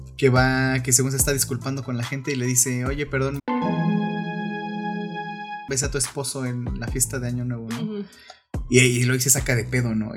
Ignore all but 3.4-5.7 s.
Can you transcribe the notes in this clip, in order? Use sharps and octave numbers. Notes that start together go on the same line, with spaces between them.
B3 A5 C6
E3 F3 G#3 G#5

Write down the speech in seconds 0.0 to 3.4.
que va, que según se está disculpando con la gente y le dice, oye, perdón,